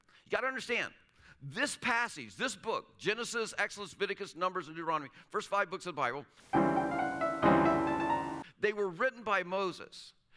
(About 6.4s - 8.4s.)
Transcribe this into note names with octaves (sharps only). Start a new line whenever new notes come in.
D2 C#3 E3 G3 C4 G5
G5
F5
F#5
E5
D2 C#3 E3 G3 C4 D#5
E5
A5
A5
A#5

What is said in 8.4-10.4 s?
they were written by Moses.